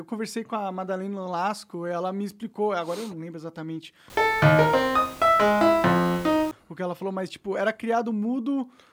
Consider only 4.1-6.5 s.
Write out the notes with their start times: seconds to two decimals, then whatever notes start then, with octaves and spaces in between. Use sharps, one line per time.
4.17 A4
4.42 D#2
4.59 A#4
4.73 C4
4.95 D#6
5.22 E5
5.40 G#3
5.61 E4
5.84 F2
6.25 D#4